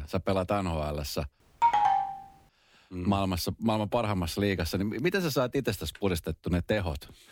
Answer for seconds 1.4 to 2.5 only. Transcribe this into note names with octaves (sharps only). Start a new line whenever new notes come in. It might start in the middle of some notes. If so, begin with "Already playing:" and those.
A#5
G#5
G5